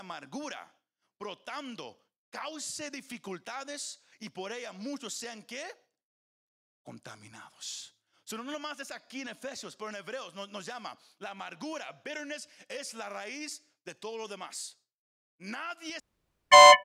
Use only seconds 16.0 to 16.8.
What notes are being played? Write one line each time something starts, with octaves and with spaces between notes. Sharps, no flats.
D5 F#5 B5 C6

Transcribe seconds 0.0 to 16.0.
amargura brotando cause dificultades y por ella muchos sean que contaminados. So, no nomás es aquí en Efesios, pero en Hebreos nos, llama la amargura, bitterness es la raíz de todo lo demás. Nadie